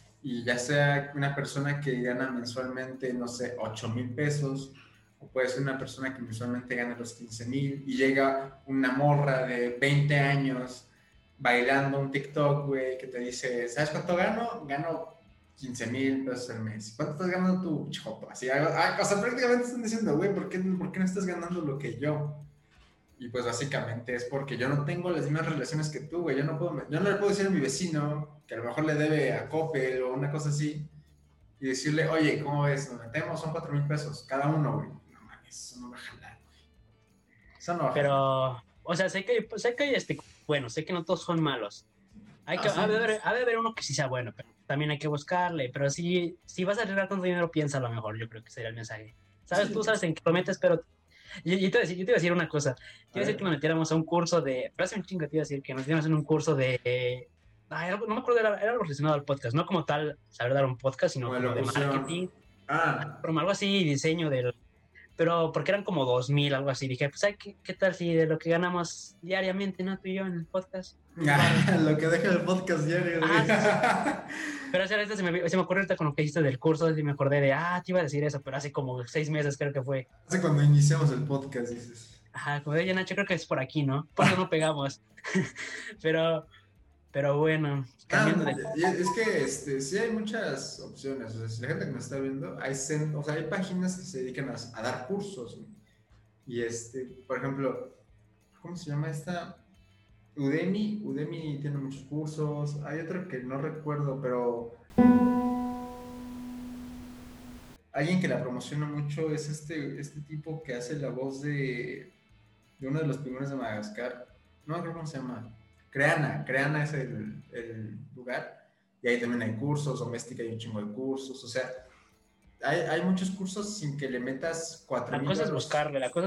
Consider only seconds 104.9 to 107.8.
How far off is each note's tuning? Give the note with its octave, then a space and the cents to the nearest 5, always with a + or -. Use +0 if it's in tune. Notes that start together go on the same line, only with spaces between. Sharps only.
B3 +0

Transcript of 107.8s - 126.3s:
alguien que la promociona mucho es este, este tipo que hace la voz de, de uno de los pingüinos de Madagascar, no me acuerdo cómo se llama, Creana, Creana es el, el lugar, y ahí también hay cursos, Doméstica hay un chingo de cursos, o sea, hay, hay, muchos cursos sin que le metas cuatro La cosa es buscarle, la cosa